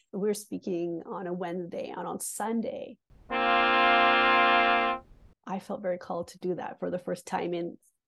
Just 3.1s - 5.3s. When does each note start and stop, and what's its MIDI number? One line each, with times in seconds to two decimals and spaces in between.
3.31 4.92 58
3.31 4.92 60
3.31 4.92 62
3.31 4.92 65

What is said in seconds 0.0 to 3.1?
we're speaking on a Wednesday and on Sunday.